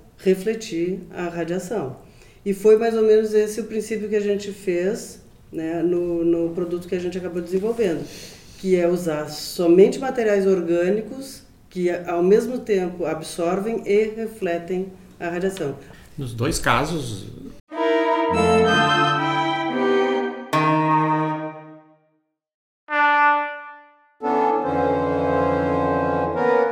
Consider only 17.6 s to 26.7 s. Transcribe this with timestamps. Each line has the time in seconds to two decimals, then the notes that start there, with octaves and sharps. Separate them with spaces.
17.72 D#4 E4 A#4
18.31 F2 G#3 A3 A4 F5 E6
18.66 D3 F4 A5 D#6 E6 G6
19.17 E4 G5 B5
19.68 B3 C4 D#4 G4
20.53 D#3
22.90 D4
24.21 E3 B3 C#4 D4 A4
24.64 F2 D3 E3 C#4 C5
26.35 A#3 B3 C#4 A#4 B4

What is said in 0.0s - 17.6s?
refletir a radiação. E foi mais ou menos esse o princípio que a gente fez né, no, no produto que a gente acabou desenvolvendo, que é usar somente materiais orgânicos que ao mesmo tempo absorvem e refletem a radiação. Nos dois casos,